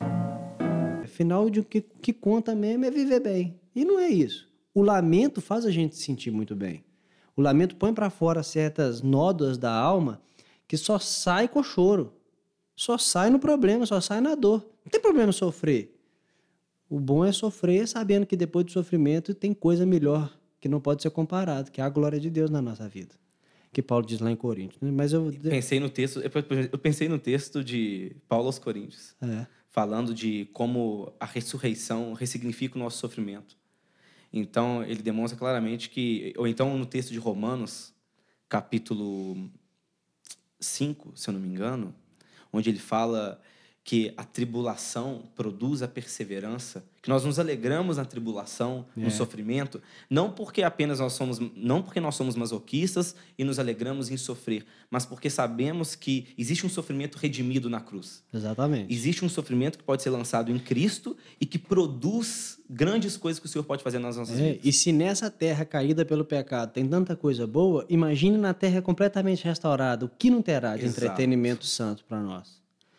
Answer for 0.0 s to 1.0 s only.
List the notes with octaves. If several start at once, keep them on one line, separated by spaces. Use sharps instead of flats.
A#2 F3 A3 C#4
G#2 E3 G3 B3 E4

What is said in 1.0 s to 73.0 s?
Afinal, o que, que conta mesmo é viver bem. E não é isso. O lamento faz a gente se sentir muito bem. O lamento põe para fora certas nódoas da alma que só sai com choro. Só sai no problema, só sai na dor. Não tem problema sofrer. O bom é sofrer sabendo que depois do sofrimento tem coisa melhor que não pode ser comparado, que é a glória de Deus na nossa vida. Que Paulo diz lá em Coríntios. né? Mas eu. Pensei no texto, eu pensei no texto de Paulo aos Coríntios, É. falando de como a ressurreição ressignifica o nosso sofrimento. Então, ele demonstra claramente que, ou então no texto de Romanos, capítulo 5, se eu não me engano, onde ele fala que a tribulação produz a perseverança, que nós nos alegramos na tribulação, É. no sofrimento, não porque apenas nós somos, não porque nós somos masoquistas e nos alegramos em sofrer, mas porque sabemos que existe um sofrimento redimido na cruz. Exatamente. Existe um sofrimento que pode ser lançado em Cristo e que produz grandes coisas que o Senhor pode fazer nas nossas É, vidas. e se nessa terra caída pelo pecado tem tanta coisa boa, imagine na terra completamente restaurada, o que não terá de Exato. entretenimento santo para nós.